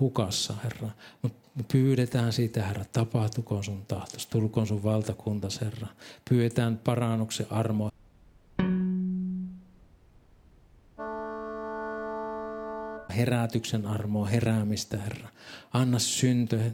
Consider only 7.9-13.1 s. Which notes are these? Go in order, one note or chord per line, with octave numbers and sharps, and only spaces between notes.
F#3
A3 D4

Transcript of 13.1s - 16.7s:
herätyksen armoa, heräämistä, Herra. Anna syntö,